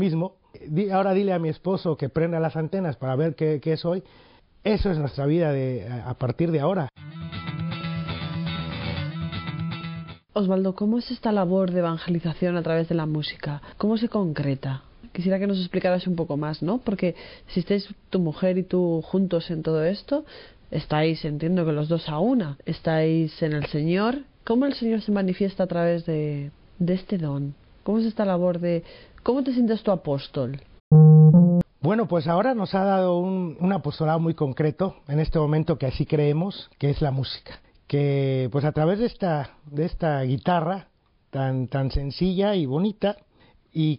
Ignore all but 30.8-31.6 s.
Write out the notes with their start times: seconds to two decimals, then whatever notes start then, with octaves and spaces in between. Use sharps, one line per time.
30.92 D#3
31.34 F3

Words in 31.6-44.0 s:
Bueno, pues ahora nos ha dado un, un, apostolado muy concreto en este momento que así creemos, que es la música. Que pues a través de esta, de esta guitarra tan, tan sencilla y bonita y